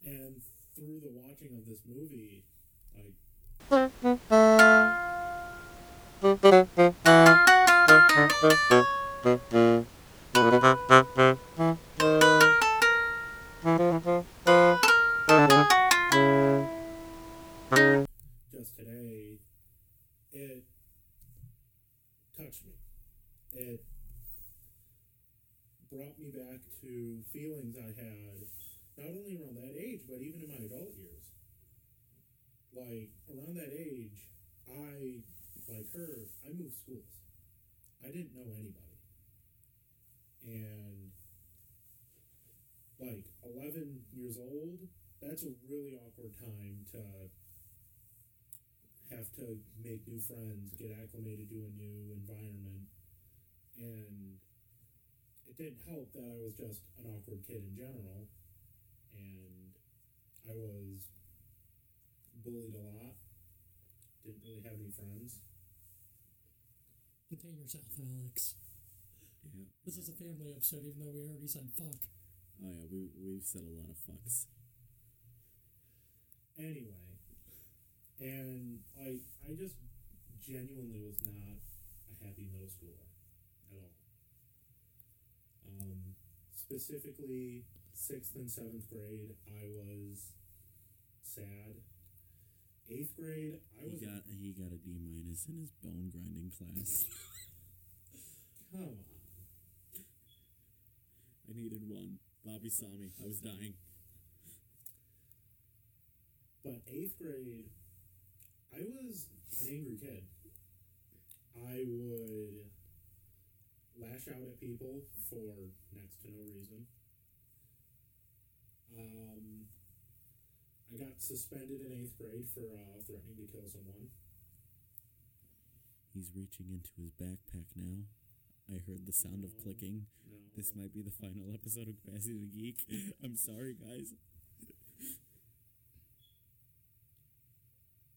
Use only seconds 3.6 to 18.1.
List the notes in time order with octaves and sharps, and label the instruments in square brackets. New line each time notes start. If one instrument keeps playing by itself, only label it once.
[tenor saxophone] C#4
C4
B3
A3
[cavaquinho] F4 F5
[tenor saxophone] G3
G3
F#3
F3
[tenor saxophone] E3 [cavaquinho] F#4 F#5
[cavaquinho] F4 F5
F#4 F#5
F4 F5
[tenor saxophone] D#3 [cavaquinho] F4 F5
[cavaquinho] D#4 D#5
[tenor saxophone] D3
[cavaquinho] D5
[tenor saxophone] D#3
[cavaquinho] D5
[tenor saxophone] B2 [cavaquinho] C#5
[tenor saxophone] B2
A#2
[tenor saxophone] B2 [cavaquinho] B4
[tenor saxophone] A#2
B2
C3
C3
C3
E3
[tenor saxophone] D#3 [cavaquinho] C5
[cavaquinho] B4
A#4
A4
A#4
[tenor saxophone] E3
F3
E3
F3
[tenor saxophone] F3 [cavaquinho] B4
[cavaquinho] A4
A#4
[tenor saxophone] D#3 [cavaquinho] A4
[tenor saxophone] D3
[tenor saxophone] C#3 [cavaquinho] G#4
[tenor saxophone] D3
[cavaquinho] F#4
F4
[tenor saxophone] C#3 [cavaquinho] E4
[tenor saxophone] C3
[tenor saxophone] C#3 [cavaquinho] D#4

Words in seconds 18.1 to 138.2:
just today, it touched me. It brought me back to feelings I had not only around that age, but even in my adult years. Like around that age, I, like her, I moved schools. I didn't know anybody. And like 11 years old, that's a really awkward time to have to make new friends, get acclimated to a new environment. And it didn't help that I was just an awkward kid in general. And I was bullied a lot, didn't really have any friends. contain yourself, Alex. Yeah. This is a family episode, even though we already said fuck. Oh yeah, we we've said a lot of fucks. anyway and i i just genuinely was not a happy middle schooler at all um specifically sixth and seventh grade i was sad eighth grade i He was got he got a D minus in his bone grinding class. come on I needed one. Bobby saw me. I was dying. But eighth grade, I was an angry kid. I would lash out at people for next to no reason. Um, I got suspended in eighth grade for uh, threatening to kill someone. He's reaching into his backpack now. I heard the sound no, of clicking. No. This might be the final episode of Capacity to Geek. I'm sorry, guys.